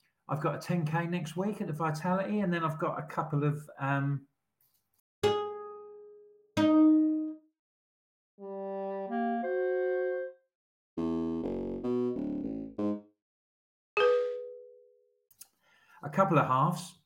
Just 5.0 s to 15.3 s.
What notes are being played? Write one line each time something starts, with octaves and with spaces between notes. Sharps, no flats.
G#4
D#4
G3
A#3 G4
F#4 C5
E2
F#1
B2
D1
A1
G#2
G#4 B4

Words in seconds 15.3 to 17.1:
a couple of halves.